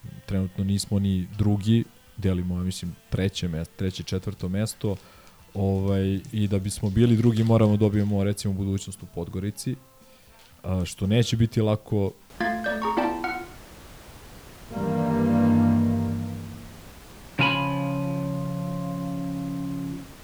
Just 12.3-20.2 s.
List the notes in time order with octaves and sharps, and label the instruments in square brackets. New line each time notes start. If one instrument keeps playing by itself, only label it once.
[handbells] A3 F4 F5 G#6 A6
A3 D5 G6
G#4 A#5 C#6
B3 E4 F4 D5 G5 A5
F4 F#5 F6
[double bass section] G2 D#3 E3 G3 A#3
[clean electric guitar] C#3 F3 F4 G#5 A#5 B5